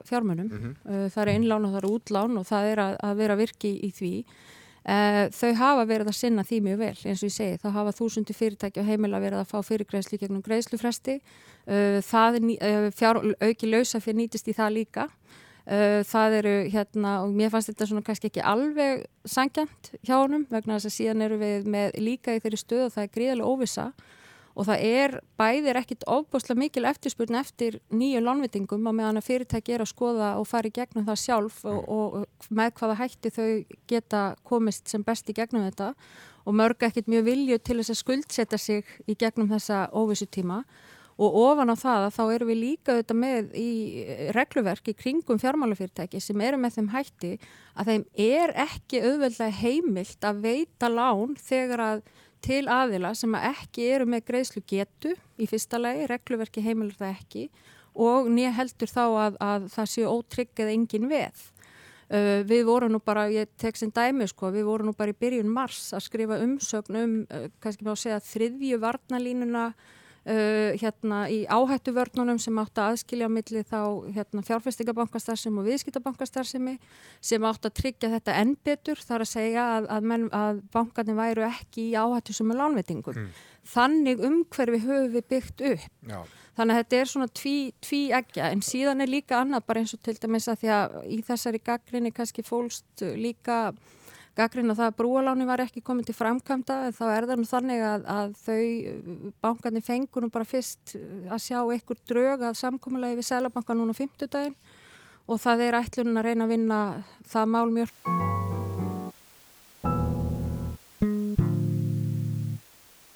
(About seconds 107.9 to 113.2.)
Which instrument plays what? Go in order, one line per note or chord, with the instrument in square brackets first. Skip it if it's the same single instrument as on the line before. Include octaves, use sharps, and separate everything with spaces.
[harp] F3 A3 B3 G#5 C#6
G2 C#5 B5 C#6
G3 A#3 E4
F#3 G#3 D4
[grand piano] D#1 E2 G#5 E6
[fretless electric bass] G#3
A2 D3 F3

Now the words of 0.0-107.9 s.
fjármunum, mm -hmm. það er innlán og það er útlán og það er að, að vera virki í því Uh, þau hafa verið að sinna því mjög vel eins og ég segi, þá hafa þúsundi fyrirtæki og heimila verið að fá fyrirgræslu gegnum greiðslufresti. Uh, það er uh, fjár, auki lausa fyrir nýtist í það líka. Það eru hérna og mér fannst þetta svona kannski ekki alveg sangjant hjá honum vegna þess að síðan eru við með líka í þeirri stöð og það er gríðarlega óvisa og það er bæðir ekkit ofbúslega mikil eftirspurn eftir nýju lánvitingum á meðan að fyrirtæki er að skoða og fara í gegnum það sjálf og, og með hvaða hætti þau geta komist sem best í gegnum þetta. Og mörg ekkit mjög vilju til þess að skuldsetta sig í gegnum þessa óvissu tíma og ofan á það að þá eru við líka auðvitað með í regluverk í kringum fjármálafyrirtæki sem eru með þeim hætti að þeim er ekki auðveldlega heimilt að veita lán þegar að til aðila sem að ekki eru með greiðslu getu í fyrsta lagi, regluverki heimilur það ekki og nýja heldur þá að, að það séu ótrygg eða engin veð. Uh, við vorum nú bara, ég tek sem dæmi sko, við vorum nú bara í byrjun mars að skrifa umsögn um, uh, kannski má segja þriðju varnalínuna uh, hérna í áhættu vörnunum sem átt að aðskilja milli þá hérna fjárfestingabankastarðsum og viðskiptabankastarðsumi sem átt að tryggja þetta enn betur þar að segja að, að, menn, að bankarnir væru ekki í áhættu sem er lánveitingum. Mm. Þannig umhverfi höfum við byggt upp. Já. Þannig að þetta er svona tví, tví eggja en síðan er líka annað bara eins og til dæmis að því að í þessari gaggrinni kannski fólst líka gaggrinna það að brúaláni var ekki komið til framkvæmda þá er það nú þannig að, að þau bankarnir fengur nú bara fyrst að sjá einhver drög að samkómulegi við Sælabanka núna 50 daginn og það er ætlunum að reyna að vinna það mál mjög